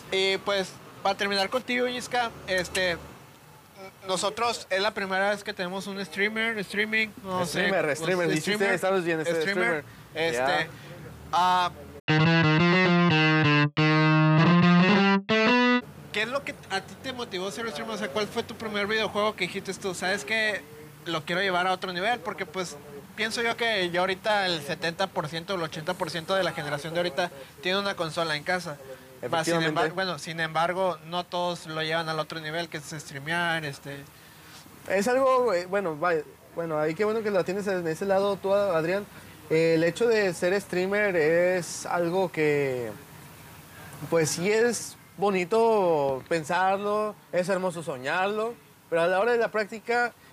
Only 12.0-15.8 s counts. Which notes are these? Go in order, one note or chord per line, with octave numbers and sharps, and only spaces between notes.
D#3
D#3
E3
D#3
F3
F#3
F3
D#3
D3
D#3
E3
F3
F3
F#3
G#3
G3
A3
B3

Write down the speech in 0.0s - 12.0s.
Y pues para terminar contigo, Yiska, este nosotros es la primera vez que tenemos un streamer, streaming, no Streamer, sé, pues, streamer, dijiste, estamos bien, este, streamer. streamer. Este, ah,